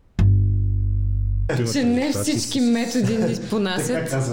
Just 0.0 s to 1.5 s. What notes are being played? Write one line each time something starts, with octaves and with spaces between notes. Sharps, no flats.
G1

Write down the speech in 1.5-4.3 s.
че не всички с- методи ни понасят.